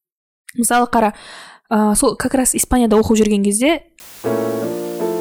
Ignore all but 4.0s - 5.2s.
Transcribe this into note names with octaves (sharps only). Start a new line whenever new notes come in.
A#2 A3 C#4 E4 A#4
F3 A#3 D4
F3 A3 E4 A4